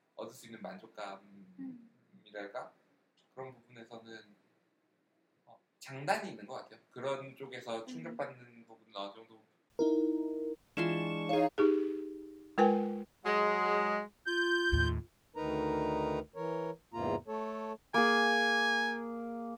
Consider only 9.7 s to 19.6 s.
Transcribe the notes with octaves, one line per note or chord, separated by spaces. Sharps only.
D#4 E4 A#4
E3 G#3 D4 F4 C6 C#6 E7
D#4 G#4 C#5 F5
D#4 G4 G#4
G#3 F4 A#4 B4 G5 G#5
F#3 G#3
F4 G6
D#2 A2
D2 D#3 D#4 A#4 B4 A#5
E3 A#4 C#5
E2 G#2 C3 A#3 F4 A#5
A3 A4 C#5
A#3 G#4 G#5